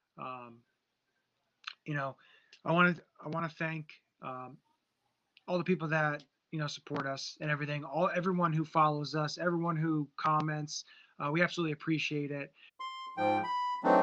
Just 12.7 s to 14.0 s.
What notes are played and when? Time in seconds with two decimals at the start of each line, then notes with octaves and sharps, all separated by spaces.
12.80 C6
13.17 G#2 F3 G5
13.44 B5
13.83 E3 F#3 A3 C4 D4 D#4